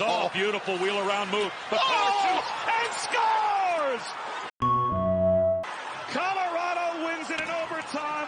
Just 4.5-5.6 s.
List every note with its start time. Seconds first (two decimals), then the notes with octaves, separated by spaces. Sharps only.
4.62 B2 C#6
4.92 F#2 E5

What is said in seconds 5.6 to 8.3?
Colorado wins it in overtime.